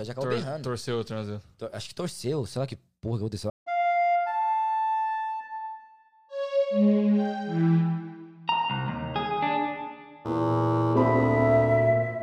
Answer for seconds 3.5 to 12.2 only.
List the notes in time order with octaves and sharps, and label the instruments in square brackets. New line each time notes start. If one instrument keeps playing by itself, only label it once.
[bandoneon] F5
A5
[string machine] C#5
G#3
G5
E3
[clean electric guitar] A#5
C2
D#2
G#4
D4
[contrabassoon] E2 [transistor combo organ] A#2
[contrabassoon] D2 [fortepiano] C4 B5 [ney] E5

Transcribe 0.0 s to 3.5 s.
já caiu Tor- berrando. torceu o tornozelo. Tor- Acho que torceu, sei lá que porra que aconteceu.